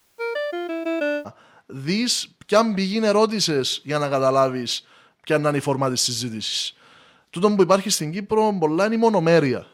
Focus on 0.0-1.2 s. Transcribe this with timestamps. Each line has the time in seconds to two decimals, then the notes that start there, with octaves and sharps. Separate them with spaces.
0.19 A#4
0.35 D5
0.52 F4
0.69 E4
0.85 E4
1.01 D4